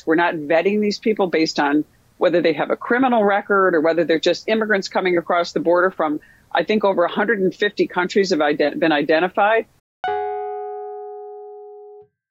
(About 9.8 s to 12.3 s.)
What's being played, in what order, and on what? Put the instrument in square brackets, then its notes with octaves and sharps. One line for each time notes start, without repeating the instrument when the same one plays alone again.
[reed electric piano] G#4 F#5